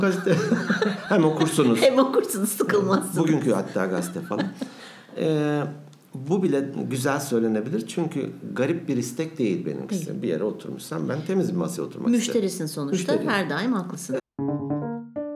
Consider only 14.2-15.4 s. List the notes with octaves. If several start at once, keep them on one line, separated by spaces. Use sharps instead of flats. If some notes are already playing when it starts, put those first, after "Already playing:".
C#3
D3
C#3
D3
A#3
D4